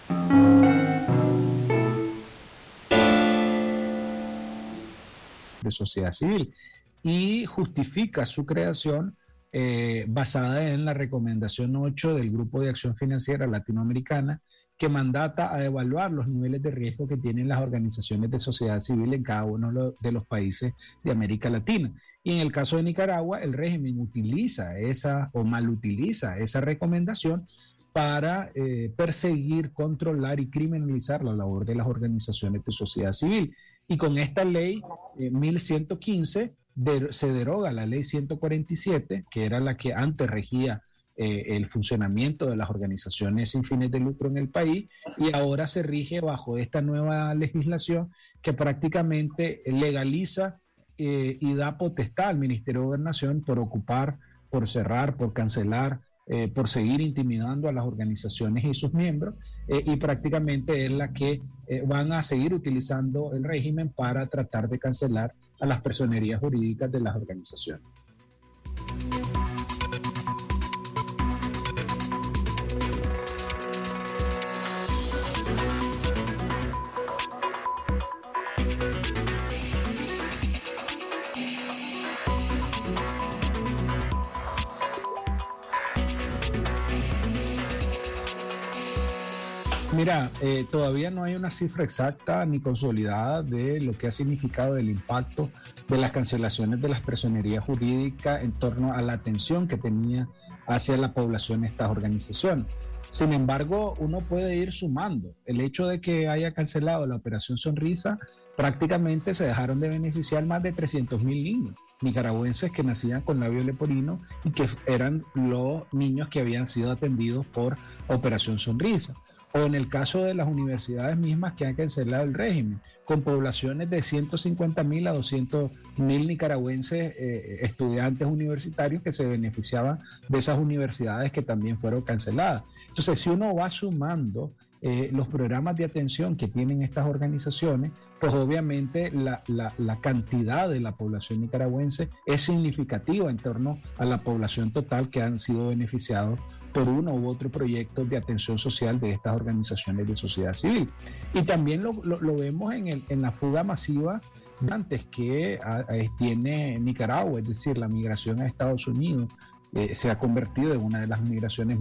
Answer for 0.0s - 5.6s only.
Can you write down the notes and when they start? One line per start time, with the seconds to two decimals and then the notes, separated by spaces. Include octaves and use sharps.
0.10 F2
0.30 G#2 C#4
0.63 D#3 C4 F#5
1.08 F2 B2 D3
1.70 A2 E4 A4
2.91 A2 F3 D4 E4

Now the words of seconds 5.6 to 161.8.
de sociedad civil y justifica su creación basada en la recomendación 8 del Grupo de Acción Financiera Latinoamericana que mandata a evaluar los niveles de riesgo que tienen las organizaciones de sociedad civil en cada uno de los países de América Latina. Y en el caso de Nicaragua, el régimen utiliza esa o mal utiliza esa recomendación para eh, perseguir, controlar y criminalizar la labor de las organizaciones de sociedad civil. Y con esta ley 1115 eh, se deroga la ley 147, que era la que antes regía eh, el funcionamiento de las organizaciones sin fines de lucro en el país y ahora se rige bajo esta nueva legislación que prácticamente legaliza eh, y da potestad al Ministerio de Gobernación por ocupar, por cerrar, por cancelar, eh, por seguir intimidando a las organizaciones y sus miembros y prácticamente es la que van a seguir utilizando el régimen para tratar de cancelar a las personerías jurídicas de las organizaciones. Mira, eh, todavía no hay una cifra exacta ni consolidada de lo que ha significado el impacto de las cancelaciones de las personerías jurídicas en torno a la atención que tenía hacia la población estas organizaciones. Sin embargo, uno puede ir sumando. El hecho de que haya cancelado la operación Sonrisa, prácticamente se dejaron de beneficiar más de 300 mil niños nicaragüenses que nacían con labio leporino y que eran los niños que habían sido atendidos por Operación Sonrisa o en el caso de las universidades mismas que han cancelado el régimen, con poblaciones de 150 mil a 200 mil nicaragüenses eh, estudiantes universitarios que se beneficiaban de esas universidades que también fueron canceladas. Entonces, si uno va sumando eh, los programas de atención que tienen estas organizaciones, pues obviamente la, la, cantidad de la población nicaragüense es significativa en torno a la población total que han sido beneficiados por uno u otro proyecto de atención social de estas organizaciones de sociedad civil. Y también lo, lo, vemos en, el, en la fuga masiva antes que tiene Nicaragua, es decir, la migración a Estados Unidos, eh, se ha convertido en una de las migraciones